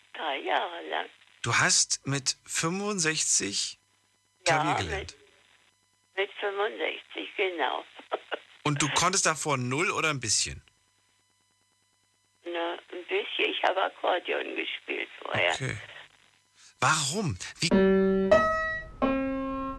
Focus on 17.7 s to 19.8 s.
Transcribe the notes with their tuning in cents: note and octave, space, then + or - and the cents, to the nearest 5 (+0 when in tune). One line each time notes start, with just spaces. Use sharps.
G3 -35
D#5 +45
C4 +40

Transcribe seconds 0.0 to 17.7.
drei Jahre lang. Du hast mit 65 Klavier Ja, gelernt. Mit 65, genau. Und du konntest davor null oder ein bisschen? habe Akkordeon gespielt vorher. Okay. Warum? Wie